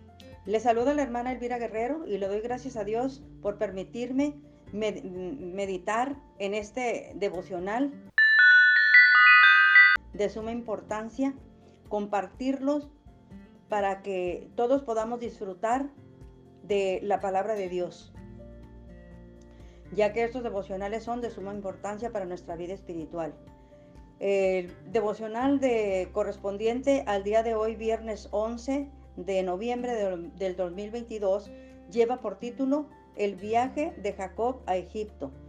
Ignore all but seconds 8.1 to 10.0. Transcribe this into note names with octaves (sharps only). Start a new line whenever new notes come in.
A6
F#6
A6
A#6
B6
D#6
D#7
G6
B6